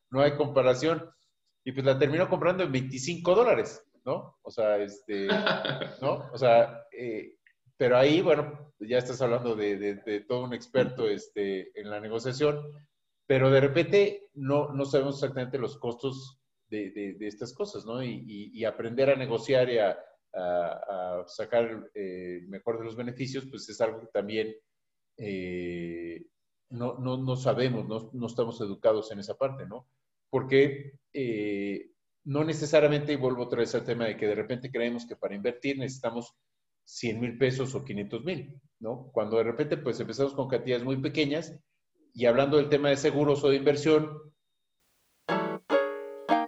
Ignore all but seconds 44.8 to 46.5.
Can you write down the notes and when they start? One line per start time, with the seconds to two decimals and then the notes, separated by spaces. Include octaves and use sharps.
45.29 E3 F#3 G3 A3 A5
45.70 D4 G#4 A#4 B4 C#5
46.29 A#3 D#4 F5 G5